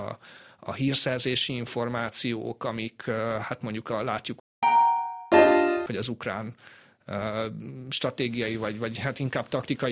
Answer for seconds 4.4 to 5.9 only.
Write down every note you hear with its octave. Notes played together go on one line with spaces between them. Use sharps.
F#5 G5 A#5
D4 F4 G4 D5 D#5 A5